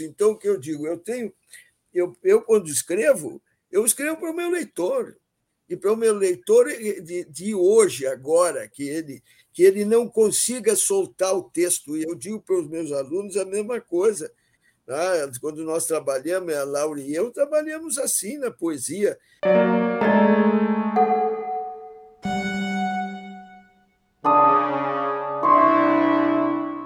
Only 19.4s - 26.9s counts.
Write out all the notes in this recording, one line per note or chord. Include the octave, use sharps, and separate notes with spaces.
F#3 D5
A#3
G#3 A3 D5 D#5 A#5
A4 F#5
G3 F#5
C#3 D4 A5 D#6
C2 D4 E4 C6 C#6